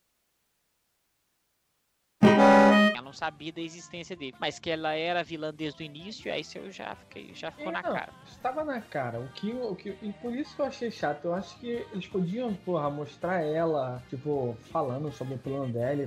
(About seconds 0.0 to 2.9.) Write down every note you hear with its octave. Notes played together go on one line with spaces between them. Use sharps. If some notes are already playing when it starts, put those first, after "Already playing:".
G#3 D#4 G4 B5
G3 B3 C#4
D#5